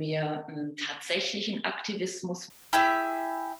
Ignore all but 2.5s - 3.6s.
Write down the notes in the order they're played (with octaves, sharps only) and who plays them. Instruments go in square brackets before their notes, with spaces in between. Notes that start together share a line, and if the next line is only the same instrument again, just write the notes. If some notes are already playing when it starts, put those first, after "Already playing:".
[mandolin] E4 G4 G#4 E5